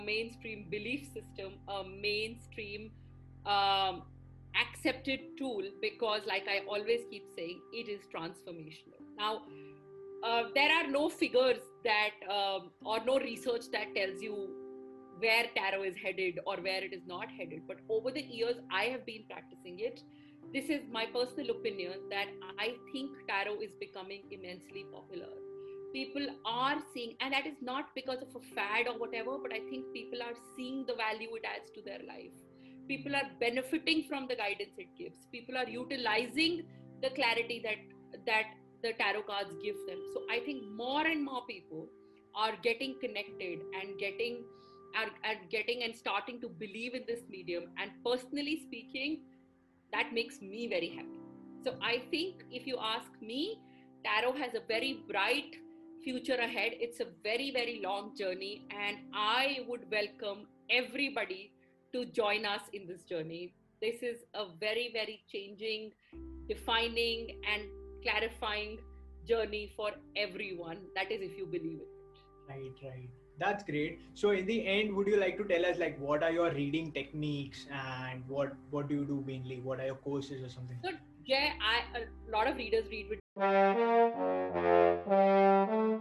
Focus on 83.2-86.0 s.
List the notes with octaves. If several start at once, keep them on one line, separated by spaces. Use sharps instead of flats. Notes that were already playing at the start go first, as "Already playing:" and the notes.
G3
A#3
F#2
F2
G3
A3